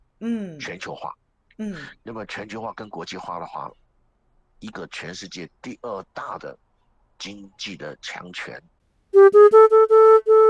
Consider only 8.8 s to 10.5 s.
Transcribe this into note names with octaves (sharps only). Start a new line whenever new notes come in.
G4
G#4
A4
A4
A4
A4